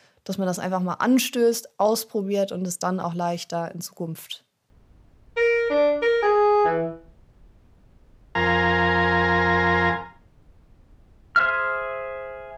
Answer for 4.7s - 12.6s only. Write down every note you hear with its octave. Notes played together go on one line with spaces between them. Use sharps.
A#4
D4
A#4
G#4
E3
F2 A#4 F5 G#5 A#5 C6
G#4 C5 E5 F6